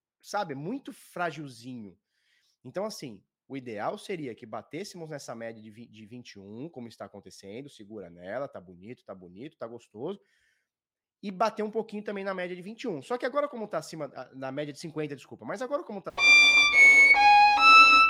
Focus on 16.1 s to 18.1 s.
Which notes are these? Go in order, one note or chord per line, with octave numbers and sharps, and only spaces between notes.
D6
C#7
G#5
E6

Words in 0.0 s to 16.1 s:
sabe, muito frágilzinho. Então, assim, o ideal seria que batêssemos nessa média de, de 21, como está acontecendo, segura nela, tá bonito, tá bonito, tá gostoso, e bater um pouquinho também na média de 21. Só que agora, como está acima, na média de 50, desculpa, mas agora, como está